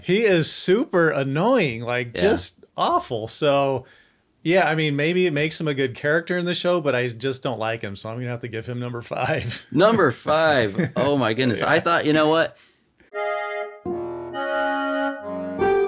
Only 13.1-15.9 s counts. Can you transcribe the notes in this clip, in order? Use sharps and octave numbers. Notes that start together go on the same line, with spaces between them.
G#4 D#5 F5
E2 B2 F4
C#4 D#5 F#6
F#2 G#3
B3 G4 A4 G5 D6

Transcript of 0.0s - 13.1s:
He is super annoying, like Yeah. just awful. So, yeah, I mean, maybe it makes him a good character in the show, but I just don't like him. So I'm going to have to give him number five. Number five. Oh my goodness. I thought, you know what?